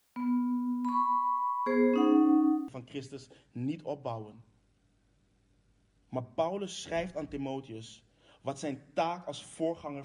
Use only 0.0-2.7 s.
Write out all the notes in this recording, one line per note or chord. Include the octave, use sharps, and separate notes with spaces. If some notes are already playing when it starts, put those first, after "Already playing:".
B3
B5 C#6
B3 G#4 C5
C#4 D#4 F#5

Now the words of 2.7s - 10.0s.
van Christus niet opbouwen. Maar Paulus schrijft aan Timotheus wat zijn taak als voorganger